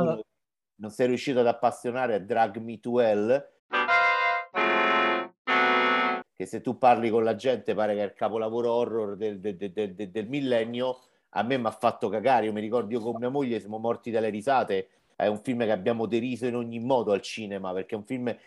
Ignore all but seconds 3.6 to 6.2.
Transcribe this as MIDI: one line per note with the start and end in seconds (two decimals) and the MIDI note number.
3.72 3.82 38
3.72 3.82 47
3.72 3.82 55
3.72 3.82 59
3.72 3.82 72
3.72 3.82 74
3.89 4.38 71
3.89 4.38 72
3.89 4.38 75
3.89 4.38 77
4.55 5.20 46
4.55 5.20 53
4.55 5.20 54
4.55 5.20 56
4.55 5.20 57
4.55 5.20 60
5.49 6.15 47
5.49 6.15 54
5.49 6.15 55
5.49 6.15 57
5.49 6.15 59
5.49 6.15 60